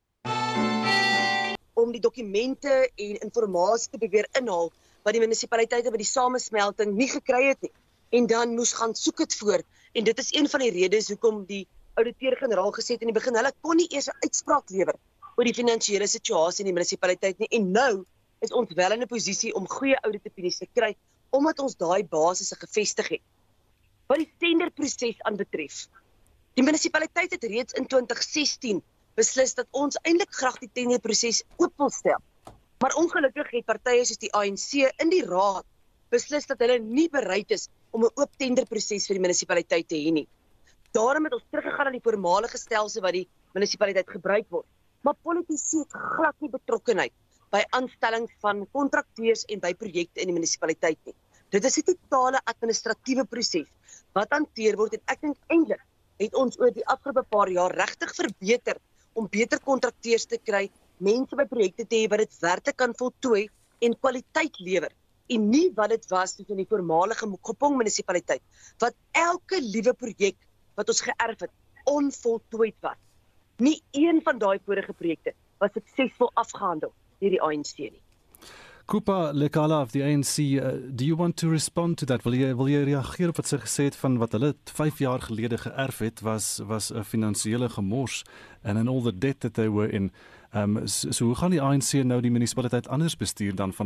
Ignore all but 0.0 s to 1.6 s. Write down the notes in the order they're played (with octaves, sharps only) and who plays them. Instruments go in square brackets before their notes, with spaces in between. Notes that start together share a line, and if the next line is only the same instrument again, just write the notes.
[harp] B2 [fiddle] A4
[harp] A3 D4 F#4 C5
[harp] B2 [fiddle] G4
[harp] A3 D4 F#4 C5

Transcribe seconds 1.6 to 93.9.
om die dokumente en inligting te beweer inhaal wat die munisipaliteite by die samesmelting nie gekry het nie. En dan moes gaan soek dit voor en dit is een van die redes hoekom die ouditeur-generaal gesê het in die begin hulle kon nie eers 'n uitspraak lewer oor die finansiële situasie in die munisipaliteit nie. En nou is ons wel in 'n posisie om goeie auditopinies te kry omdat ons daai basisse gevestig het. Wat die tenderproses aanbetref. Die munisipaliteit het reeds in 2016 beslis dat ons eintlik graag die tenderproses oop wil stel. Maar ongelukkig het partye soos die ANC in die raad beslis dat hulle nie bereid is om 'n oop tenderproses vir die munisipaliteit te hê nie. Daarom het ons teruggegaan na die voormalige stelsel wat die munisipaliteit gebruik word. Maar politici het glad nie betrokkeheid by aanstellings van kontrakteurs en by projekte in die munisipaliteit nie. Dit is 'n totale administratiewe proses wat hanteer word en ek dink eintlik het ons oor die afgelope paar jaar regtig verbeter om beter kontrakteurs te kry, mense by projekte te hê wat dit werklik kan voltooi en kwaliteit lewer en nie wat dit was toe in die voormalige Mokopong munisipaliteit wat elke liewe projek wat ons geërf het onvoltooid was. Nie een van daai vorige projekte was suksesvol afgehandel deur die ANC nie. Kupa Lekala of the ANC, uh, do you want to respond to that? Wil jy wil jy reageer op wat sy gesê het van wat hulle 5 jaar gelede geërf het was was 'n finansiële gemors and in all the debt that they were in. Ehm um, so, so hoe gaan die ANC nou die munisipaliteit anders bestuur dan van